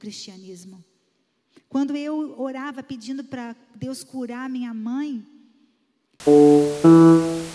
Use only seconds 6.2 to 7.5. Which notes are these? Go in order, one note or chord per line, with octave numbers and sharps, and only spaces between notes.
D3
E3